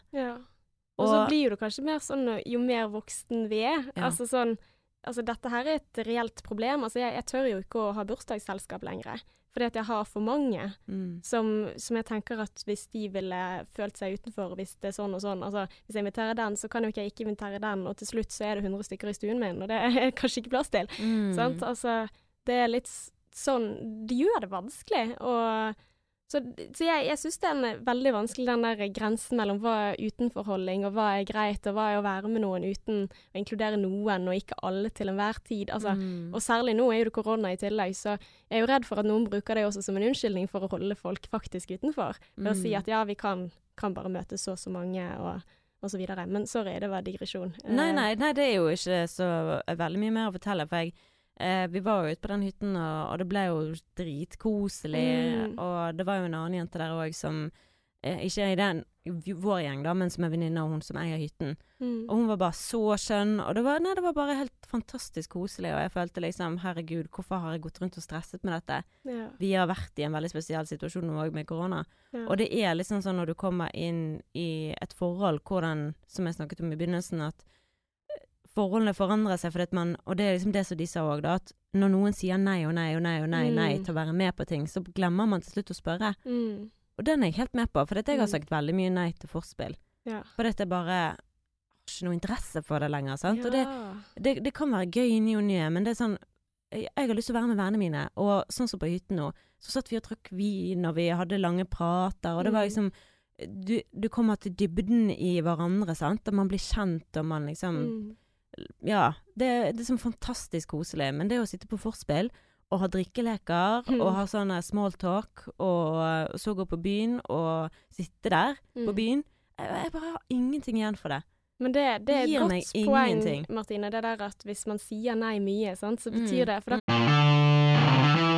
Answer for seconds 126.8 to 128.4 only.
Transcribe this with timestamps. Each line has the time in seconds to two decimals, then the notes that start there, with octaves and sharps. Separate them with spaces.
126.89 A#2
127.07 D3
127.75 A#2
127.87 C3
128.02 D3
128.15 E3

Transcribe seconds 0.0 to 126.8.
Ja. Og så Og- blir det kanskje mer sånn jo mer voksen vi er. Ja. Altså sånn Altså dette her er et reelt problem. Altså jeg, jeg tør jo ikke å ha bursdagsselskap lenger. Fordi at jeg har for mange Mm. som, som jeg tenker at hvis de ville følt seg utenfor hvis det er sånn og sånn Altså hvis jeg inviterer den, så kan jo ikke jeg ikke invitere den, og til slutt så er det 100 stykker i stuen min, og det er kanskje ikke plass til. Mm. Sant? Altså, det er litt sånn Det gjør det vanskelig. Og så, så jeg, jeg syns det er veldig vanskelig, den der grensen mellom hva er utenforholding, og hva er greit, og hva er å være med noen uten å inkludere noen, og ikke alle til enhver tid. Altså, Mm. Og særlig nå er jo det korona i tillegg, så jeg er jo redd for at noen bruker det også som en unnskyldning for å holde folk faktisk utenfor. Ved å si Mm. at ja, vi kan, kan bare møte så og så mange, og, og så videre. Men sorry, det var digresjon. Nei, Eh, nei, nei, det er jo ikke så veldig mye mer å fortelle, for jeg eh, Vi var jo ute på den hytten, og, og det ble jo dritkoselig. Mm. Og det var jo en annen jente der òg som eh, Ikke i den vår gjeng, da, men som er venninne av hun som eier hytten. mm. Og hun var bare så skjønn, og det var, nei, det var bare helt fantastisk koselig. Og jeg følte liksom herregud, hvorfor har jeg gått rundt og stresset med dette? ja, Vi har vært i en veldig spesiell situasjon nå òg med korona. ja. Og det er liksom sånn når du kommer inn i et forhold hvordan, som jeg snakket om i begynnelsen, at forholdene forandrer seg fordi man Og det er liksom det som de sa òg, da, at når noen sier nei og nei og nei og nei, Mm. nei til å være med på ting, så glemmer man til slutt å spørre. Mm. Og den er jeg helt med på, for jeg har Mm. sagt veldig mye nei til forspill. ja. For dette er bare har ikke noe interesse for det lenger, sant. Og det, det, det kan være gøy inni og nye, men det er sånn jeg jeg har lyst til å være med vennene mine, og sånn som på hytten nå, så satt vi og drakk vin, og vi hadde lange prater, og det var Mm. liksom du, du kommer til dybden i hverandre, sant, og man blir kjent, og man liksom Mm. Ja, det, det er sånn fantastisk koselig, men det å sitte på forspill og ha drikkeleker, Mm. og ha sånn small talk, og, og så gå på byen, og sitte der på Mm. byen, jeg, jeg bare har ingenting igjen for det. Men det, det er et godt poeng, ingenting. Martine. Det der at hvis man sier nei mye, sant, så Mm, betyr det For da